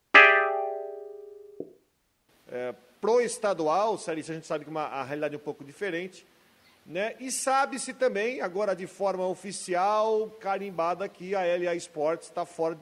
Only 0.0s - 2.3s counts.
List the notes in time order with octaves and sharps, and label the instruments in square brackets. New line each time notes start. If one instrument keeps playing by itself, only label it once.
[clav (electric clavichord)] G4 G#4 D5 E5 G5 G#5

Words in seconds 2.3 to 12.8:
É, pro estadual, Série a gente sabe que uma, a realidade é um pouco diferente. Né? E sabe-se também, agora de forma oficial, carimbada, que a LA Sports está fora de